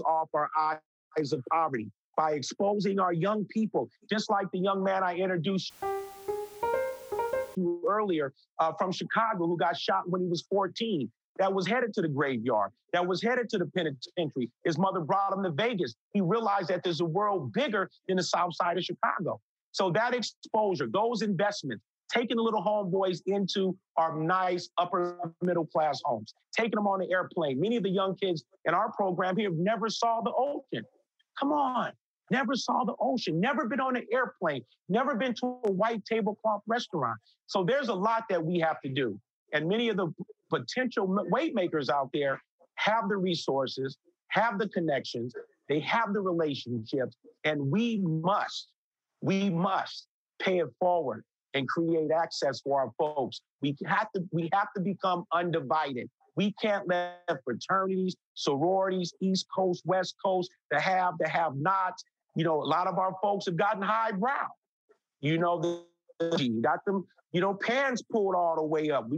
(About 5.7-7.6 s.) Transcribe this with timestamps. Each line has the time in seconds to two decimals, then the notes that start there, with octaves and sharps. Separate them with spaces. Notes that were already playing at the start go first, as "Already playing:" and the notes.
5.82 G4
6.28 G#4
6.63 A#4
6.73 C5
7.12 G#4
7.19 A#4
7.33 C5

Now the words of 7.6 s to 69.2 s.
you earlier uh, from Chicago who got shot when he was 14, that was headed to the graveyard, that was headed to the penitentiary. His mother brought him to Vegas. He realized that there's a world bigger than the south side of Chicago. So that exposure, those investments, taking the little homeboys into our nice upper middle class homes, taking them on the airplane. Many of the young kids in our program here have never saw the ocean. Come on. Never saw the ocean, never been on an airplane, never been to a white tablecloth restaurant. So there's a lot that we have to do. And many of the potential waymakers out there have the resources, have the connections, they have the relationships, and we must, we must pay it forward and create access for our folks. We have to, we have to become undivided. We can't let fraternities, sororities, East Coast, West Coast, the have, the have nots. You know, a lot of our folks have gotten highbrow. You know, the got them, you know, pants pulled all the way up. We